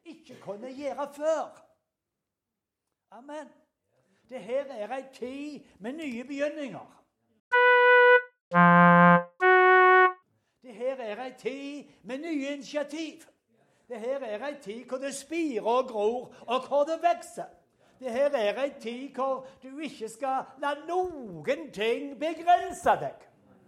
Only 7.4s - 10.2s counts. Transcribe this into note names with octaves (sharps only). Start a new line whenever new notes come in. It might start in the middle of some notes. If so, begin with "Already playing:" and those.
B4
F3
F#4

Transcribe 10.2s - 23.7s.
Det her er ei tid med nye initiativ. Det her er ei tid hvor det spirer og gror, og hvor det vokser. Det her er ei tid hvor du ikke skal la noen ting begrense deg.